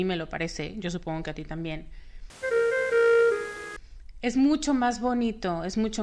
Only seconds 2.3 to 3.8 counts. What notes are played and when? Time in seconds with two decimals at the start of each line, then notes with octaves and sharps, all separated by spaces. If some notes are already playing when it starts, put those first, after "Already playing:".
2.43 C5
2.51 A#4
2.71 C5
2.91 A#4
3.31 G#4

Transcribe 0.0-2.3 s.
me lo parece, yo supongo que a ti también.